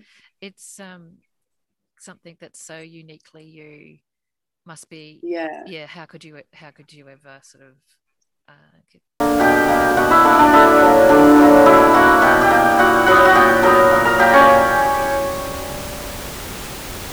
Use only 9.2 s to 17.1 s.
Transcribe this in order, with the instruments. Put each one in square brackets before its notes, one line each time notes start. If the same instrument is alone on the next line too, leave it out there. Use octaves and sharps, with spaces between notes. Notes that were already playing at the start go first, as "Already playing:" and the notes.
Already playing: [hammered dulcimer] D3 A#3 A#4
B2 G4 G5
A#3
G5
B2 F#4 F#5
E4 E5
A#3 D4 D5
D4 D5 E5
D3 E4 E5
F#3 A#3
D3 D4 D5
F#3 A#3
B2 E4 E5
A#3 F#4 F#5
B2 G4 G5
G4 G5
A#3
A#2 F#4 F#5
F#3 B3 F#5
G5
F#4 F#5
A#2 G4 G5
F#3 B3 A#4 A#5
A#2
A#4 A#5
A#3 G4 G5
C#4 C#5 D5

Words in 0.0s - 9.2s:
it's um something that's so uniquely you. Must be yeah yeah. How could you how could you ever sort of uh, get